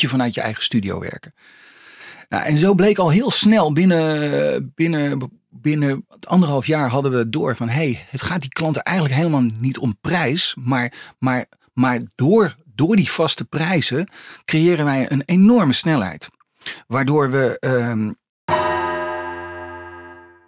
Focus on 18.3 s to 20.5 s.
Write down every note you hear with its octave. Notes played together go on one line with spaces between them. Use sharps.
F2 F#4 D#5 F#5 A5 B5